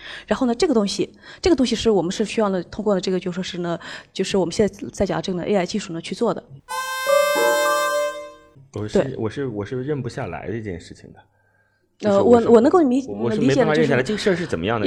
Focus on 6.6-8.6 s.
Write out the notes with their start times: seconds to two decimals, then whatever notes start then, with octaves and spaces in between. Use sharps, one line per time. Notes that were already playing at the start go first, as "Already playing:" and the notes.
6.70 C5 A5
7.07 C#5 D5 D6
7.35 D#4 F4 A#4 D5
7.65 D6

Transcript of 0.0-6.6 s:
然后呢这个东西，这个东西是我们是需要呢通过呢这个就说是呢 就是我们现在在讲这个呢 AI 技术呢去做的。